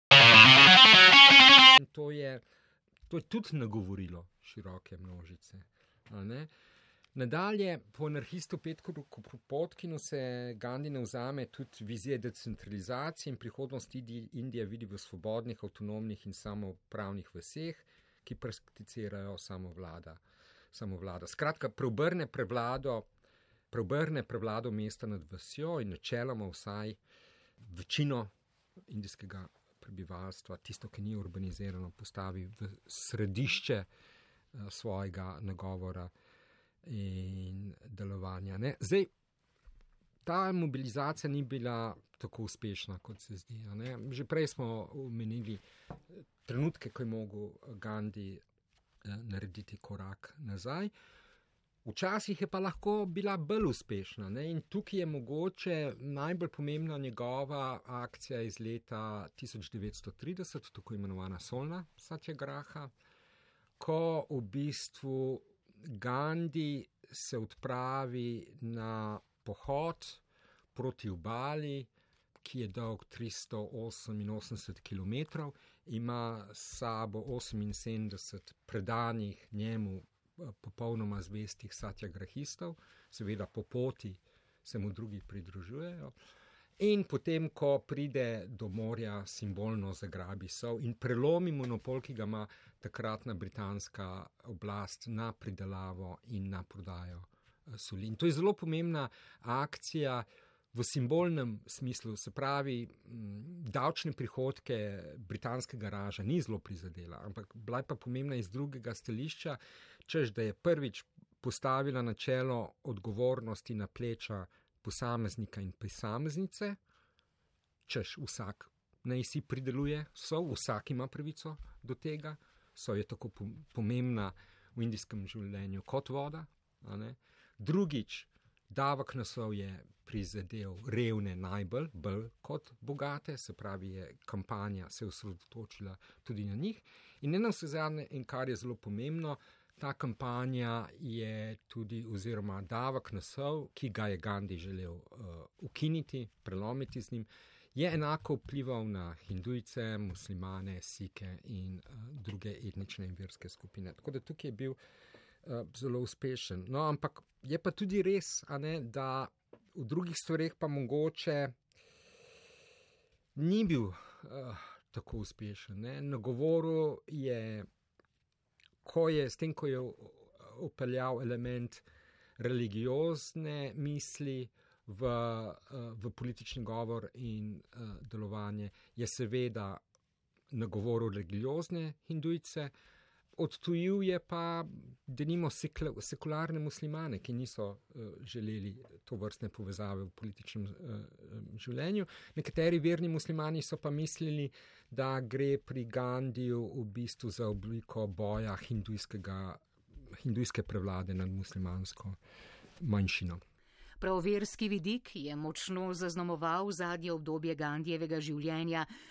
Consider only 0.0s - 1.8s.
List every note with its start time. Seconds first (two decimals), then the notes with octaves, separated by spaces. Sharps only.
0.12 C#3
0.22 A#2
0.34 A2
0.46 C3
0.58 C#3
0.67 F#3
0.77 C4
0.85 A3
0.94 F#3
1.14 C#4
1.32 C#4
1.41 C4
1.49 C#4
1.59 C4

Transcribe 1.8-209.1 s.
In to je, to je tudi nagovorilo široke množice. Nadalje, po anarhistu Petru Kropotkinu se Gandhi ne vzame tudi vizije decentralizacije in prihodnosti Indije vidi v svobodnih, avtonomnih in samopravnih vseh, ki prakticirajo samo vlada. Samo vlada. Skratka, preobrne prevlado, preobrne prevlado mesta nad vsjo in načeloma vsaj večino indijskega prebivalstva, tisto, ki ni urbanizirano, postavi v središče uh, svojega nagovora in delovanja. Ne? Zdaj, ta mobilizacija ni bila tako uspešna, kot se zdi. Že prej smo omenili trenutke, ko je mogel Gandhi eh, narediti korak nazaj. Včasih je pa lahko bila bolj uspešna ne? in tukaj je mogoče najbolj pomembna njegova akcija iz leta 1930, tako imenovana Solna Satyagraha, ko v bistvu Gandhi se odpravi na pohod proti obali, ki je dolg 388 km, ima s sabo 78 predanih njemu eh, popolnoma zvestih satjagrahistov, seveda po poti se mu drugi pridružujejo. In potem, ko pride do morja, simbolno zagrabi sov in prelomi monopol, ki ga ima takratna britanska oblast na pridelavo in na prodajo eh, soli. In to je zelo pomembna akcija v simbolnem smislu, se pravi, davčne prihodke britanskega raža ni zelo prizadela, ampak bila je pa pomembna iz drugega stališča, čež da je prvič postavila načelo odgovornosti na pleča posameznika in posameznice, češ vsak naj si prideluje, so vsak ima pravico do tega, so je tako pomembna v indijskem življenju kot voda. Drugič, davek nasov je prizadel revne najbolj, bolj kot bogate, se pravi, je kampanja se osredotočila tudi na njih. In eno se zadnje, in kar je zelo pomembno, Ta kampanja je tudi, oziroma davek na sol, ki ga je Gandhi želel uh, ukiniti, prelomiti z njim, je enako vplival na hindujce, muslimane, sike in uh, druge etnične in verske skupine. Tako da tukaj je bil uh, zelo uspešen. No, ampak je pa tudi res, ne, da v drugih stvareh pa mogoče ni bil uh, tako uspešen. Ne. Na govoru je ko je s tem, ko je upeljal element religiozne misli v, eh, v politični govor in uh, delovanje, je seveda nagovoril religiozne hindujce, odtujil je pa, da nimo sekularne muslimane, ki niso uh, želeli to vrstne povezave v političnem uh, življenju. Nekateri verni muslimani so pa mislili, da gre pri Gandiju v bistvu za obliko boja hindujske prevlade nad muslimansko manjšino. Pravoverski vidik je močno zaznamoval zadnje obdobje Gandijevega življenja